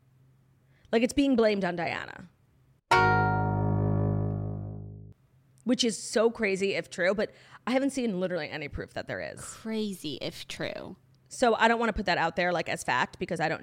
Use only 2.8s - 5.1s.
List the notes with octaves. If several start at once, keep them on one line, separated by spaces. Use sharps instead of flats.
G#1 F#4 A#4